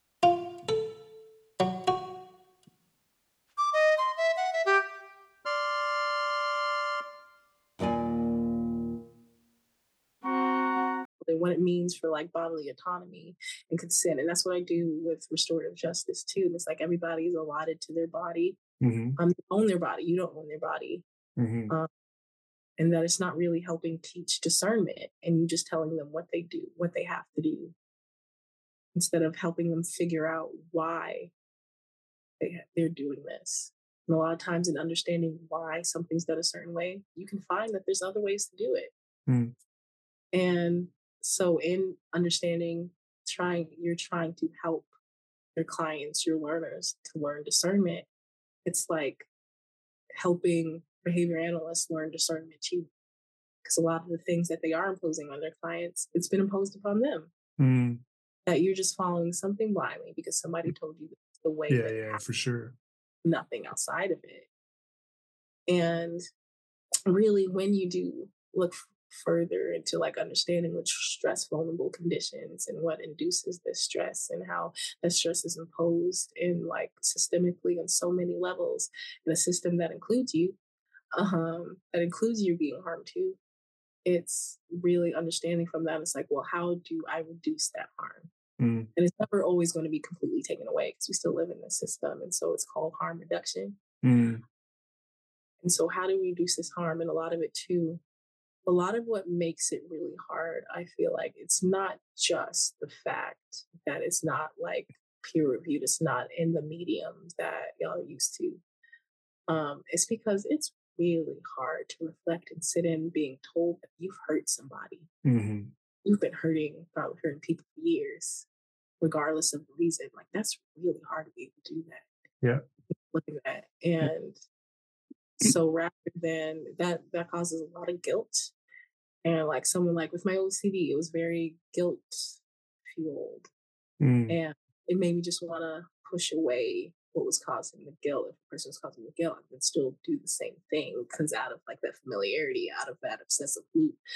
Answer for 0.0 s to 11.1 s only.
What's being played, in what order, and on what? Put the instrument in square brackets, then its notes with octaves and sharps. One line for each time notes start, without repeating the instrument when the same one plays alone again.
[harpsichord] F4
A4
F#3
F#4
[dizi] D6
D#5
C6
E5
F#5
E5
G4
[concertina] D5 C6 F6
[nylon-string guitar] D#2 A#2 A#3 D5 G#5
[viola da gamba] C4 F#4 [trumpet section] F#5 A#5 [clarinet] C#6